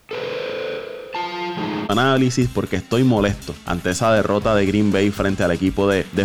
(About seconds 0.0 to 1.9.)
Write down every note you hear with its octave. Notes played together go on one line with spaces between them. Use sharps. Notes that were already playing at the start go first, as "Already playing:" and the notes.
A4 B4 C5
F4 A5
F3 G#3 A3 D#4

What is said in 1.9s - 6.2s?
análisis, porque estoy molesto ante esa derrota de Green Bay frente al equipo de, de